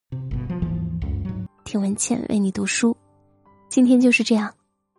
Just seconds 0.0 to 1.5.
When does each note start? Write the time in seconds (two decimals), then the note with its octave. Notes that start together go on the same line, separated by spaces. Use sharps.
0.12 C3
0.31 G1 B2
0.50 F3
0.62 D#2 G#2 E3 F3
1.02 C#2 F#2
1.25 G#2 F#3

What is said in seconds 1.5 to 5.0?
听文倩为你读书。今天就是这样，